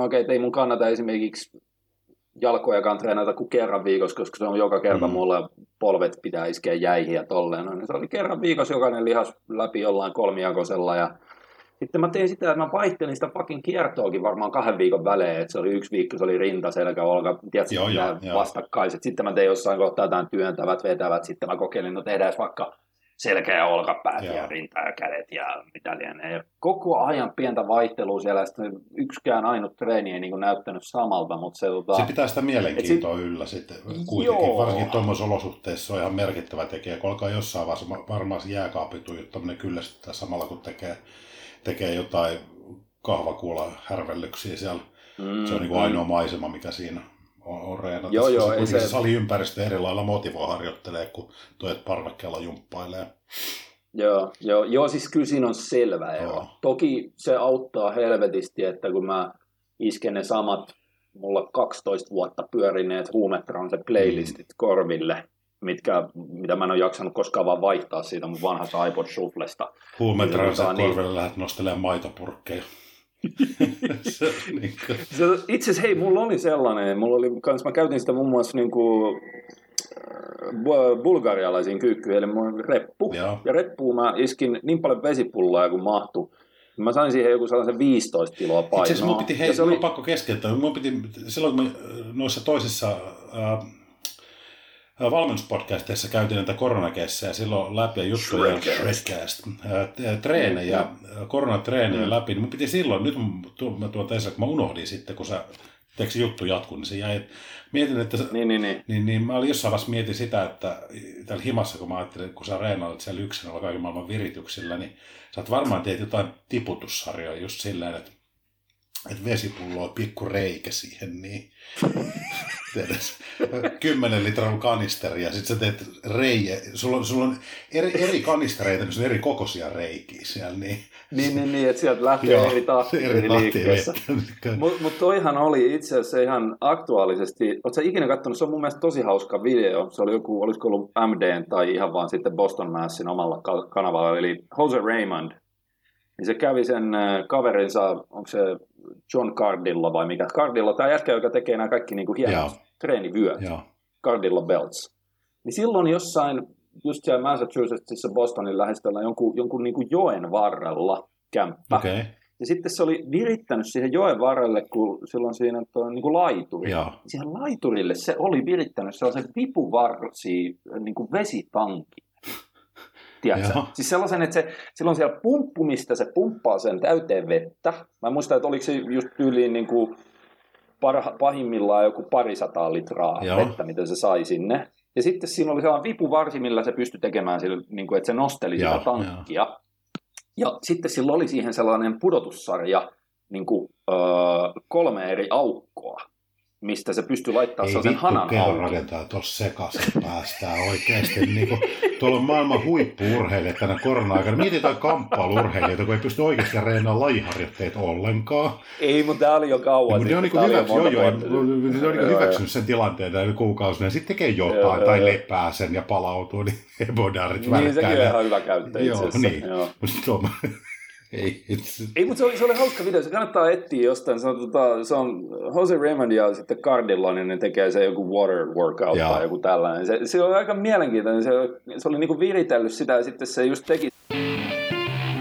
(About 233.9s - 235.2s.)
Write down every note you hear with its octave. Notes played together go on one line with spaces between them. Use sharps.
C#4 A4
G#2 D3
D5
F4
C2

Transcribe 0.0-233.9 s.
okei, että ei mun kannata esimerkiksi jalkojakaan treenata kuin kerran viikossa, koska se on joka kerta Mm. mulle polvet pitää iskeä jäihin ja tolleen. No, niin se oli kerran viikossa jokainen lihas läpi jollain kolmijakosella ja sitten mä tein sitä, että mä vaihtelin sitä fucking kiertoakin varmaan kahden viikon välein, että se oli yksi viikko, se oli rinta, selkä, olka, tiedätkö, Joo, joo, joo. vastakkaiset. Sitten mä tein jossain kohtaa jotain työntävät, vetävät, sitten mä kokeilin, no tehdään vaikka selkä ja olkapäät ja rinta ja kädet ja mitä lienee. Ja koko ajan pientä vaihtelua siellä, sitten yksikään ainut treeni ei niin näyttänyt samalta, mutta se tota... Se pitää sitä mielenkiintoa yllä sitten. Kuitenkin, Joo. varsinkin tuommoisissa olosuhteissa se on ihan merkittävä tekijä, kun alkaa jossain vaiheessa va- varmaan se jääkaappi tuijottaminen kyllästyttää samalla, kun tekee, tekee jotain kahvakuula härvellyksiä siellä. mm, Se on niin kuin ainoa maisema, mikä siinä on, on reenata. Joo, joo, se, se, se- saliympäristö eri lailla motivoi harjoittelee, kun tuet parvekkeella jumppailee. Joo, joo, joo, siis kyllä siinä on selvä ero. Joo. Toki se auttaa helvetisti, että kun mä isken ne samat, mulla 12 vuotta pyörineet huumetranse playlistit Mm. korville, mitkä, mitä mä en ole jaksanut koskaan vaan vaihtaa siitä mun vanhasta iPod Shufflesta. Huumetransa Niin, korville niin. lähdet nostelemaan maitopurkkeja. se, niin kuin, Se, itse asiassa, hei, mulla oli sellainen, mulla oli kans, mä käytin sitä muun muassa niinku, äh, bu- bulgarialaisiin kyykkyihin, eli oli reppu. Joo. Ja reppuun mä iskin niin paljon vesipulloa kuin mahtui. Mä sain siihen joku sellaisen 15 kiloa Itse painoa. asiassa mun piti, hei, Ja se oli... pakko keskeyttää. Mun piti, silloin kun me noissa toisissa ää, valmennuspodcasteissa käytiin näitä koronakessejä silloin läpi ja juttuja, Shredcast. Ää, t- treenejä, ää, koronatreenejä Mm. läpi, niin mun piti silloin, nyt mä tuon esille, kun mä unohdin sitten, kun sä teekö juttu jatkuu, niin se jäi, mietin, että niin, niin, niin. niin, niin mä olin jossain vaiheessa mietin sitä, että täällä himassa, kun mä ajattelin, kun sä reenailet siellä yksin olla kaiken maailman virityksillä, niin sä oot varmaan teet jotain tiputussarjoja just silleen, että, että vesipullo on pikku reikä siihen, niin tiedät, 10 litran kanisteri ja sitten sä teet reijä, sulla on, sulla on eri, eri kanistereita, niin on eri kokoisia reikiä siellä, niin Niin, niin, niin, että sieltä lähtee eri tahtiin eri tahtiin liikkeessä. Mutta mut toihan oli itse asiassa ihan aktuaalisesti, ootko sä ikinä katsonut, se on mun mielestä tosi hauska video, se oli joku, olisiko ollut MDn tai ihan vaan sitten Boston Massin omalla ka- kanavalla, eli Jose Raymond, niin se kävi sen äh, kaverinsa, onko se John Cardillo vai mikä, Cardillo, tämä jätkä, joka tekee nämä kaikki niinku Joo. hienot treenivyöt, Joo, Cardillo Belts. Niin silloin jossain, just siellä Massachusettsissa Bostonin lähestöllä jonkun, jonkun niinku joen varrella kämppä. okay. Ja sitten se oli virittänyt siihen joen varrelle, kun silloin siinä tuo niin kuin laituri. joo, Siihen laiturille se oli virittänyt sellaisen vipuvarsi niin kuin vesitankin. Tiedätkö? Siis sellaisen, että se, silloin siellä pumppu, mistä se pumppaa sen täyteen vettä. Mä en muista, että oliko se just tyyliin niin kuin parha, pahimmillaan joku parisataa litraa Joo. vettä, mitä se sai sinne. Ja sitten siinä oli sellainen vipuvarsi, millä se pystyi tekemään sillä, niin kuin, että se nosteli Joo, sitä tankkia. Ja sitten sillä oli siihen sellainen pudotussarja, niin kuin, öö, kolme eri aukkoa, mistä se pystyi laittamaan Ei vittu hanan keho auki. rakentaa tuossa sekaisin päästään oikeasti. Niin kuin, tuolla on maailman huippu-urheilijat tänä korona-aikana. Mietitään kamppailu-urheilijoita, kun ei pysty oikeasti reenaamaan lajiharjoitteita ollenkaan. Ei, mutta tämä oli jo kauan. Mutta ne on, niin hyväksy, jo joo, joo, ne on niin Joo, hyväksynyt sen tilanteen tai kuukausina ja sitten tekee jotain Joo, joo, tai joo. lepää sen ja palautuu, niin ebodarit joo. Niin, sekin on ihan hyvä käyttö itse Joo, asiassa. niin. Joo. Ei, Ei, mutta se oli, se oli hauska video. Se kannattaa etsiä jostain. Se on, tota, se on Jose Raymond ja sitten Cardillo, niin ne tekee se joku water workout Joo. tai joku tällainen. Se, se oli aika mielenkiintoinen. Se, se oli niinku viritellyt sitä ja sitten se just teki